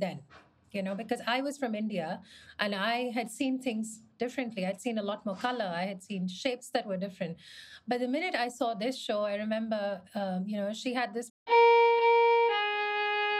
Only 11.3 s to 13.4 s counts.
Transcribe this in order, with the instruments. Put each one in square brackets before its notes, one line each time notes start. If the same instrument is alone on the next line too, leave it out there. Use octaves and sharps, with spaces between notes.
[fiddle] A#4
A#4
G#4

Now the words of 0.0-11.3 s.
then you know, because I was from India and I had seen things differently. I'd seen a lot more color. I had seen shapes that were different. But the minute I saw this show, I remember, um, you know, she had this